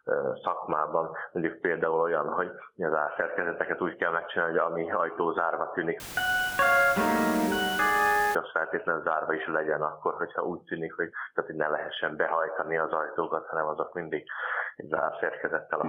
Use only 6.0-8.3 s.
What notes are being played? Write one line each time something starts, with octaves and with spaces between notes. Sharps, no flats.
F#5
C#5 F5
F#3 G3 A3 A#3 D#4
F#5
G#4 D5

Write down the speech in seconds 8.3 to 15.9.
az feltétlenül zárva is legyen akkor, hogyha úgy tűnik, hogy, tehát, hogy ne lehessen behajtani az ajtókat, hanem azok mindig egy zárszerkezettel mm.